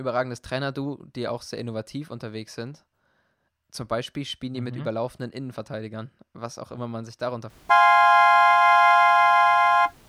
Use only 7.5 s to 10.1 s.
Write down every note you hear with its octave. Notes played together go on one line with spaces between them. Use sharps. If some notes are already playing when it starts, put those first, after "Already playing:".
F5 G#5 C6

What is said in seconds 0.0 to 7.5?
überragendes Trainer-Du, die auch sehr innovativ unterwegs sind. Zum Beispiel spielen die mit Mhm. überlaufenden Innenverteidigern, was auch immer man sich darunter